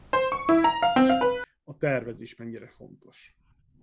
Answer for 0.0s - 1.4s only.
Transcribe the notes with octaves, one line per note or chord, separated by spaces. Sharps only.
C5
C#6
E4
A#5
F5
C4
F5
B4